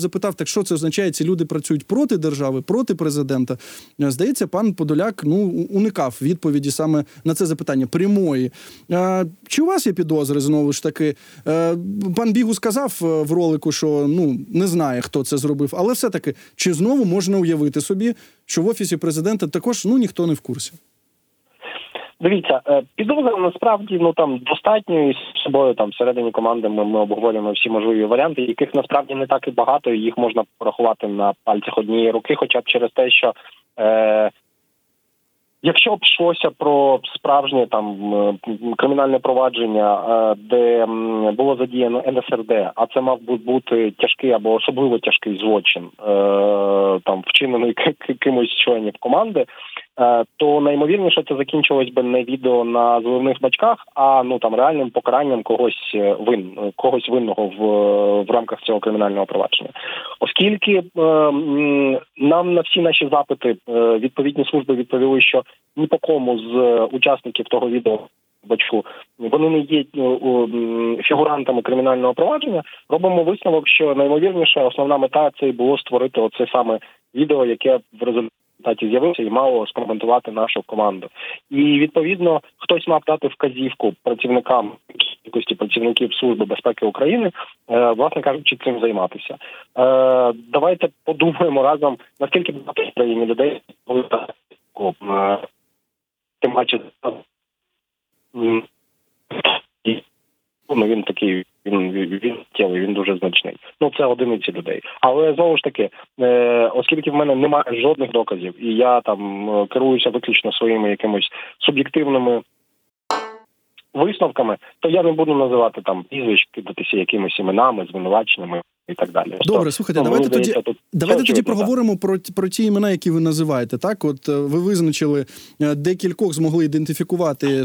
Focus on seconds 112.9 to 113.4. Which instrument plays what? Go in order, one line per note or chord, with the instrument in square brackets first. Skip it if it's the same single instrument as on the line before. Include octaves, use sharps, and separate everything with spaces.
[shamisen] A3